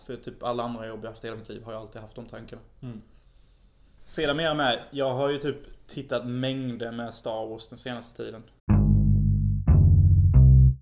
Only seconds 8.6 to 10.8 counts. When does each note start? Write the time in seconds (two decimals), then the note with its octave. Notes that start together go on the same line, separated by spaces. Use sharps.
8.70 G1 G#2
9.68 F#1 D#2
10.34 C2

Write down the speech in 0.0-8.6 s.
För typ alla andra jobb jag haft i hela mitt liv har jag alltid haft de tankarna. Mm. Sedan mer med, jag har ju typ tittat mängder med Star Wars den senaste tiden.